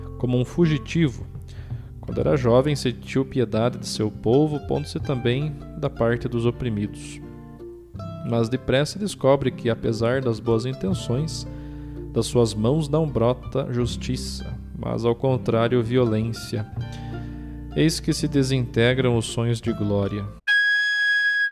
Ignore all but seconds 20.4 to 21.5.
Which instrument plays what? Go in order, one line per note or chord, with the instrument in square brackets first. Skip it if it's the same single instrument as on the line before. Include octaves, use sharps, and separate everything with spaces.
[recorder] G#6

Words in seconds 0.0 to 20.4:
como um fugitivo. Quando era jovem, sentiu piedade de seu povo, pondo-se também da parte dos oprimidos mas depressa descobre que, apesar das boas intenções, das suas mãos não brota justiça, mas ao contrário violência. Eis que se desintegram os sonhos de glória.